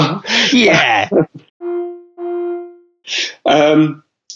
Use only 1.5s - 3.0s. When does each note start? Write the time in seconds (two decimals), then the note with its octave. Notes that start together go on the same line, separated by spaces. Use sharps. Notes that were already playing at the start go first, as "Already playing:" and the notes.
1.60 F4
2.17 F4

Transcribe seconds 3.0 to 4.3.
um,